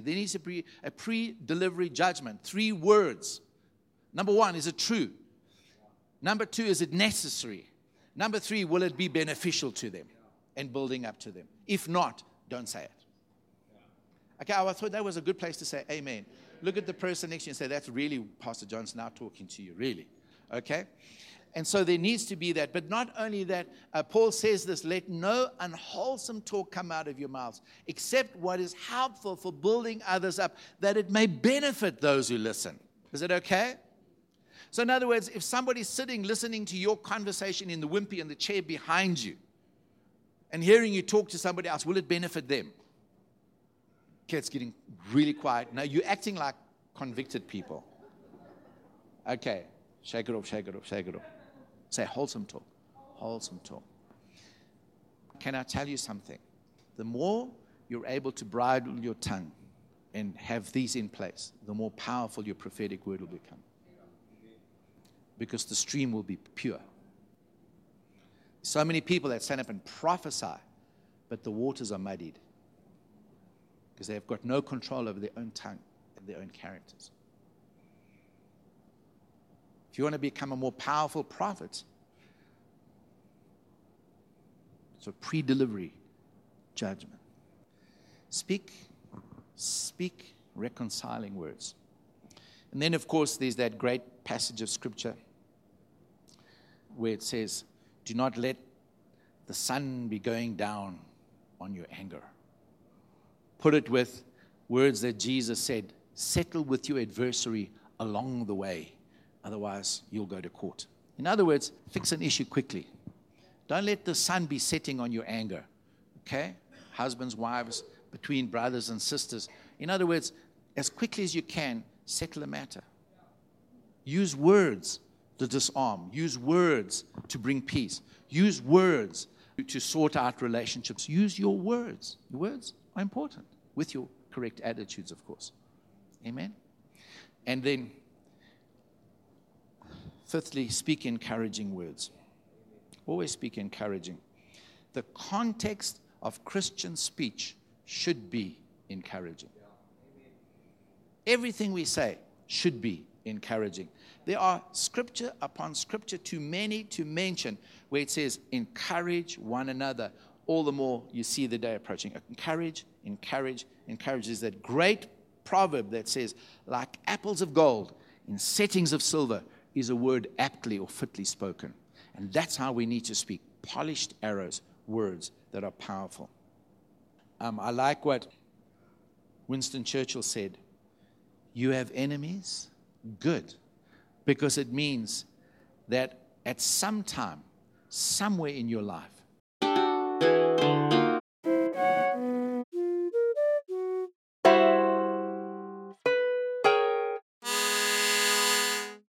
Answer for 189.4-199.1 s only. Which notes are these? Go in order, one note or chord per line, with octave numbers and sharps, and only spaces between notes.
D4 G4 A4
F#4
E3 E4 F#4 G#4
D3 C5
A#3 D#4 F4 F#4
E4 C5
C#5 F#5
B3
F4
A#4
D5
F#4
G3 E4 F#4 C5
B4
G#4 A#4 C#5 G5
G#3 B3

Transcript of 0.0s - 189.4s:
There needs to be a pre delivery judgment. Three words. Number one, is it true? Number two, is it necessary? Number three, will it be beneficial to them? And building up to them. If not, don't say it. Okay, I thought that was a good place to say amen. Look at the person next to you and say, That's really Pastor John's now talking to you, really. Okay? And so there needs to be that. But not only that, uh, Paul says this let no unwholesome talk come out of your mouths, except what is helpful for building others up, that it may benefit those who listen. Is it okay? So, in other words, if somebody's sitting listening to your conversation in the wimpy in the chair behind you, and hearing you talk to somebody else, will it benefit them? Okay, it's getting really quiet. Now you're acting like convicted people. Okay, shake it off, shake it off, shake it off. Say wholesome talk, wholesome talk. Can I tell you something? The more you're able to bridle your tongue and have these in place, the more powerful your prophetic word will become. Because the stream will be pure. So many people that stand up and prophesy, but the waters are muddied because they've got no control over their own tongue and their own characters. If you want to become a more powerful prophet, so pre delivery judgment. Speak, speak reconciling words. And then, of course, there's that great passage of scripture where it says, do not let the sun be going down on your anger. Put it with words that Jesus said settle with your adversary along the way, otherwise, you'll go to court. In other words, fix an issue quickly. Don't let the sun be setting on your anger. Okay? Husbands, wives, between brothers and sisters. In other words, as quickly as you can, settle a matter. Use words to disarm. Use words to bring peace. Use words to sort out relationships. Use your words. Your words are important with your correct attitudes, of course. Amen. And then, fifthly, speak encouraging words. Always speak encouraging. The context of Christian speech should be encouraging. Everything we say should be encouraging. There are scripture upon scripture, too many to mention, where it says, encourage one another. All the more you see the day approaching. Encourage, encourage, encourage. Is that great proverb that says, like apples of gold in settings of silver, is a word aptly or fitly spoken. And that's how we need to speak polished arrows, words that are powerful. Um, I like what Winston Churchill said You have enemies? Good because it means that at some time, somewhere in your life,